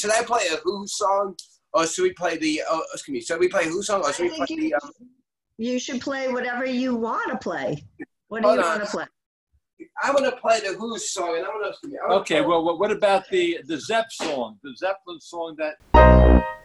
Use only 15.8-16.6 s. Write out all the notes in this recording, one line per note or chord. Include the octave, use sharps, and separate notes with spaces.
B1 C5 D#5 A#5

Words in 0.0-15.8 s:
Should I play a Who song, or should we play the? Uh, excuse me. Should we play a Who song, or should we play think the? you, Um, you should play whatever you want to play. What do Hold you want to play? I'm gonna play the Who's song, and I'm gonna. I'm gonna Okay, well, what what about the the Zepp song, the Zeppelin song that